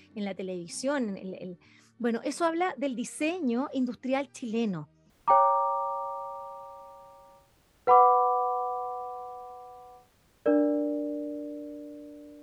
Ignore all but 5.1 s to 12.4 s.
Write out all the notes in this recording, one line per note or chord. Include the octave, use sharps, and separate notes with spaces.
C#5 G5 A#5 D6
B4 F#5 B5 D6
D4 A#4 D5